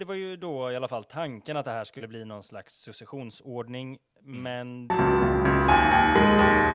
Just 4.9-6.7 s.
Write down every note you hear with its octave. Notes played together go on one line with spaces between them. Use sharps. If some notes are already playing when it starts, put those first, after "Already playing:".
Already playing: A1 F#3 A5
C#2
C#2
C#2
D#2 G#5
D#2
G#3
D#2